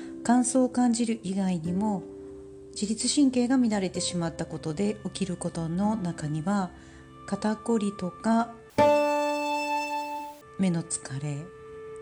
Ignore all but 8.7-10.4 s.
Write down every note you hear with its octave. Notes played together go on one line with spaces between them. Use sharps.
D4 A5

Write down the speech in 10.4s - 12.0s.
目の疲れ